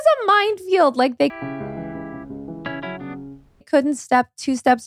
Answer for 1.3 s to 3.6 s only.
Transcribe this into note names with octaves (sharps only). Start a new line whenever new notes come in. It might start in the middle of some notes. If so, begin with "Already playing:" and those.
Already playing: E4 G4
C#3
C#2
E3
C#2
C#3
C#2
E3
C#3 C#4 E4
F#3 C#4 E4
C#3 B3 D4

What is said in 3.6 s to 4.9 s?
couldn't step two steps